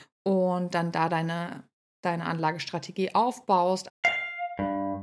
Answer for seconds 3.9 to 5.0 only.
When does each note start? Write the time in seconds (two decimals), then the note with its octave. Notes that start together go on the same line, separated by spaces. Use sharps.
4.05 F5
4.59 G2